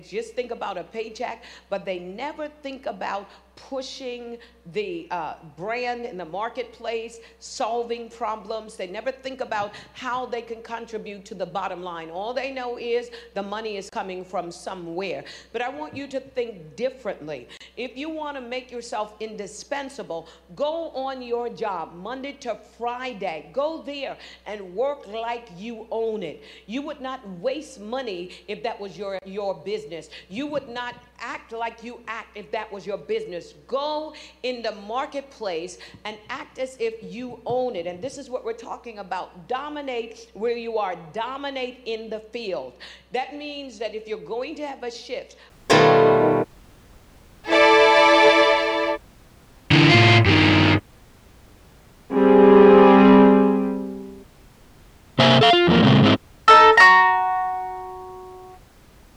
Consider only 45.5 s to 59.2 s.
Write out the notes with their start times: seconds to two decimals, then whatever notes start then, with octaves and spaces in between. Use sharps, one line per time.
45.70 B2 D#3 G3 A3 F4 C#5
47.49 E4 A4 D5
49.72 D3 E3
49.90 A2 F4
50.26 G2 D#3
52.13 G3 C4 G#4
55.19 C3 A#3 C5 E5 G#5
55.41 A4 F5
55.53 F4
55.67 E2 F3 A#3
55.82 A#2 C#3 G#3 A3 C4
56.01 G#2 G#3 C4 E4
56.48 D#4 A4
56.77 F#4 A#5